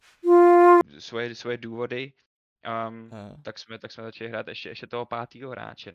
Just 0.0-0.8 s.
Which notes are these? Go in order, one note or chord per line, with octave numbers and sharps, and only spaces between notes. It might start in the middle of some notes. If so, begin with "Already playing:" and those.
F4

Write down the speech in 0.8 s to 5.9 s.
svoje, svoje důvody, Um, tak, jsme, tak jsme začali hrát ještě, ještě toho pátého hráče.